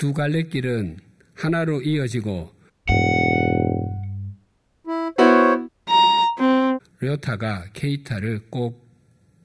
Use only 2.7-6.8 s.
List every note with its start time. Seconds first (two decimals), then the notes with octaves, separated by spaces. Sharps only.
2.89 E1 G2 F#5
4.87 E4
5.18 B3 E4 F#4 C5 C#5
5.89 A#5
6.38 C4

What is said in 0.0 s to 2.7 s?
두 갈래 길은 하나로 이어지고